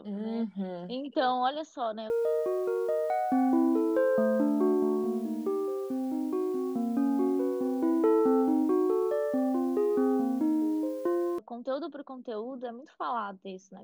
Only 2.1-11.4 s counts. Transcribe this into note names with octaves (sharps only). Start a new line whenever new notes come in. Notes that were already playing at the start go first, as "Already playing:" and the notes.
Already playing: A#4
D#5
F#4
A#4
D#5
F#5
C4
E4
A4
C5
A3
D4
F#4
A3
A#3
D#4
G4
C5
C4
D#4
F#4
C4
A#3
C#4
F#4
B4
C4
E4
A4
C4
D#4
F#4
A4
D5
C4
F4
G#4
C4
A#3
D#4
G#4
C5
F4